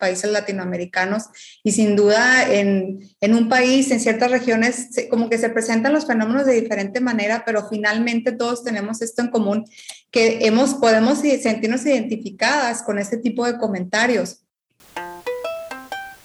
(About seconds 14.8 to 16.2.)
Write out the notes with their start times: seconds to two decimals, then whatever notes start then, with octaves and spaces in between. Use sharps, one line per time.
14.96 F3
15.26 B4
15.44 E5
15.71 C4
15.92 G5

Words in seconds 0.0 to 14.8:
países latinoamericanos y sin duda en, en, un país, en ciertas regiones, como que se presentan los fenómenos de diferente manera, pero finalmente todos tenemos esto en común, que hemos, podemos sentirnos identificadas con este tipo de comentarios.